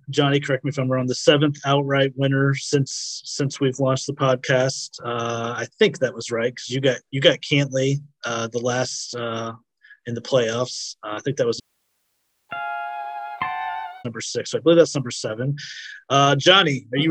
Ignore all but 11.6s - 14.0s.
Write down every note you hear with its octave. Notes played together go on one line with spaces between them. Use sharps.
F5 G#5
F#5 G5 A5 C6